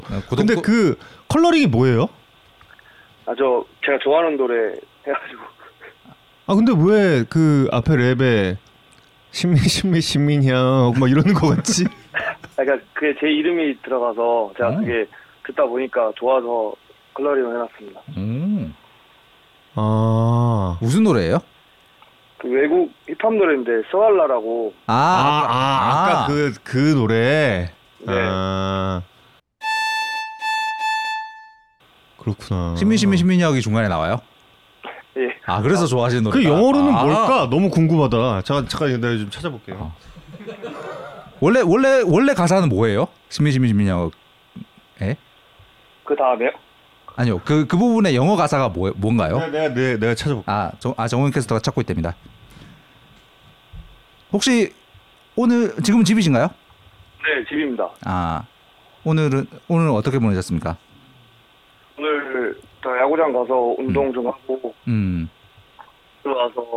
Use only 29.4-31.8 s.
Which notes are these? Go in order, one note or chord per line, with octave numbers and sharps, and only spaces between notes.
A5
A5
A5